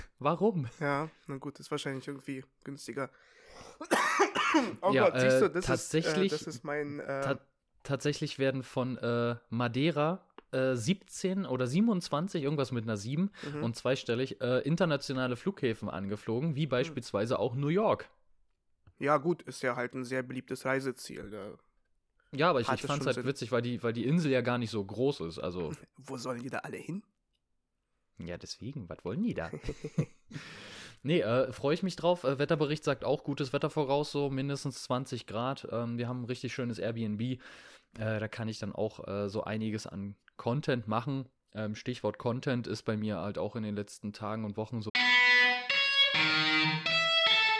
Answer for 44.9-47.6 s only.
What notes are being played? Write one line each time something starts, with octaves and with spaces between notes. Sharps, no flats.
B3
C#5
D#3
E5
A4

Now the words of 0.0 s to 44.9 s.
Warum? Ja, na gut, ist wahrscheinlich irgendwie günstiger. oh ja, Gott, siehst du, das, tatsächlich, ist, äh, das ist mein. Äh, ta tatsächlich werden von äh, Madeira äh, 17 oder 27, irgendwas mit einer 7 mhm. und zweistellig, äh, internationale Flughäfen angeflogen, wie hm. beispielsweise mhm. auch New York. Ja, gut, ist ja halt ein sehr beliebtes Reiseziel. Da ja, aber ich, ich fand es halt Sinn. witzig, weil die, weil die Insel ja gar nicht so groß ist. Also. Wo sollen die da alle hin? Ja, deswegen, was wollen die da? nee, äh, freue ich mich drauf. Äh, Wetterbericht sagt auch gutes Wetter voraus, so mindestens 20 Grad. Ähm, wir haben ein richtig schönes Airbnb. Äh, da kann ich dann auch äh, so einiges an Content machen. Ähm, Stichwort Content ist bei mir halt auch in den letzten Tagen und Wochen so